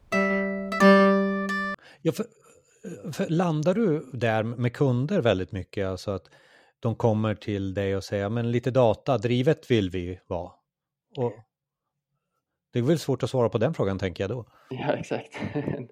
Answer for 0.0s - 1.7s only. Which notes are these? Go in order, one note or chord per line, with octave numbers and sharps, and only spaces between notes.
G3 E5
E5
G3 D5
D5